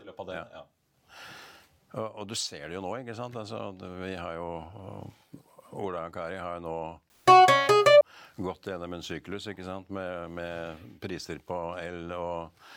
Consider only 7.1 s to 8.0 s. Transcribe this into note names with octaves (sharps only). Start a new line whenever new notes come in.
F#4
C#4
G#4
D5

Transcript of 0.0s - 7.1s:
Ja, i løpet av det. ja. Ja. Og, og du ser det jo nå, ikke sant? Altså, vi har jo Ola og Kari har jo nå